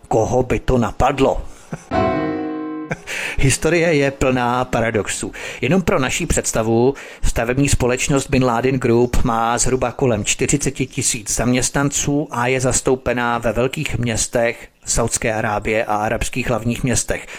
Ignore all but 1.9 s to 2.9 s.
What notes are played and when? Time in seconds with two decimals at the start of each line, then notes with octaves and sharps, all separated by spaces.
1.91 D1 G2 B2 C4 E4 F#4
2.11 D#3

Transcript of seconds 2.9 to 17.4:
Historie je plná paradoxů. Jenom pro naší představu, stavební společnost Bin Laden Group má zhruba kolem 40 tisíc zaměstnanců a je zastoupená ve velkých městech Saudské Arábie a arabských hlavních městech.